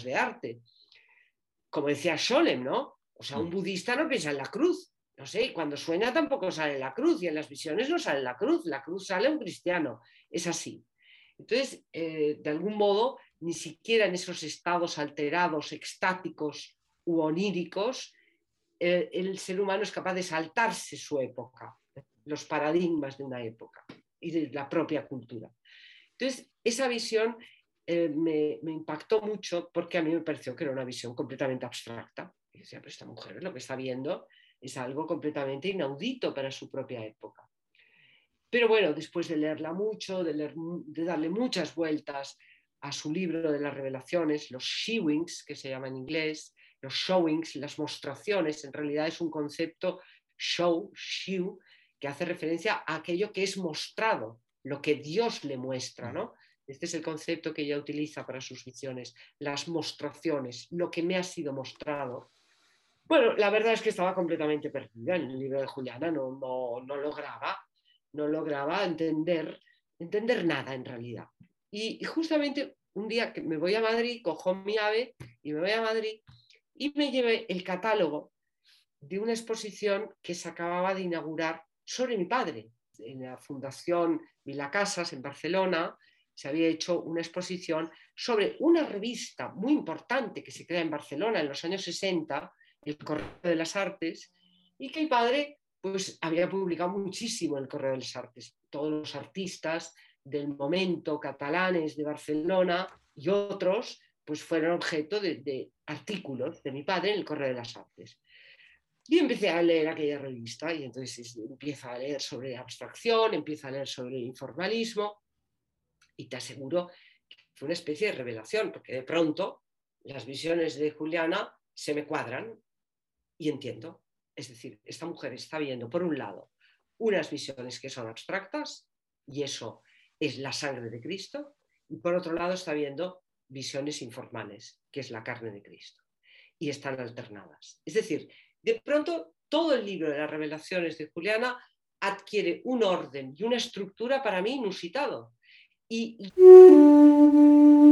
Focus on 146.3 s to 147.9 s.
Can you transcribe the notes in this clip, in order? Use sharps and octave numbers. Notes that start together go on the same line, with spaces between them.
F#4
D4
D4